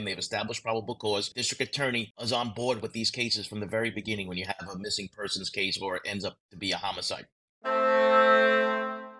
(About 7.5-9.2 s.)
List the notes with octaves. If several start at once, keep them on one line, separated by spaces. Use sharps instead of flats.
A3 C4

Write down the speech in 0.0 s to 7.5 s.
They've established probable cause. District attorney is on board with these cases from the very beginning when you have a missing persons case or it ends up to be a homicide.